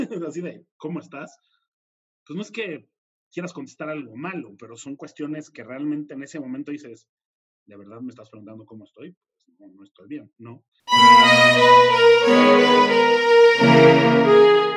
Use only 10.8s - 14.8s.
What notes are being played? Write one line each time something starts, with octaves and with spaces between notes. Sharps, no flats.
B2 A#3 B5
D#5
B4
A#4
D#3 G#3 B3 C#5
B4
A#4
C#3 E3 A#3
G#4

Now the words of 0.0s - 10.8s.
Así de, ¿cómo estás? Pues no es que quieras contestar algo malo, pero son cuestiones que realmente en ese momento dices, ¿de verdad me estás preguntando cómo estoy? Pues no, no estoy bien, ¿no?